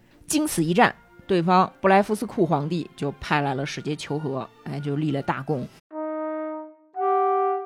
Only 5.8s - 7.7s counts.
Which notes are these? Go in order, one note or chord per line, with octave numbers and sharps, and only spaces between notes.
D#4
G4 F#5